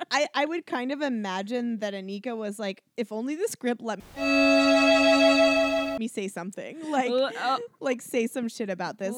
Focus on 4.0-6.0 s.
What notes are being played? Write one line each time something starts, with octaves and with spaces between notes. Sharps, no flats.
C#4 E5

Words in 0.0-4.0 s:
I, I would kind of imagine that Anika was like, if only the script let